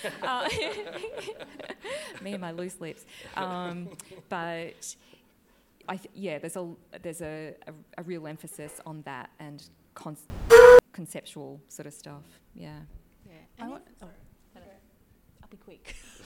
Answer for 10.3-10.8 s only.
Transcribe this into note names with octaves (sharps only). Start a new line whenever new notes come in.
A#4
B4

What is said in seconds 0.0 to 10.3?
Uh, me and my loose lips. Um, but I, th- yeah, there's a there's a, a, a, real emphasis on that and con-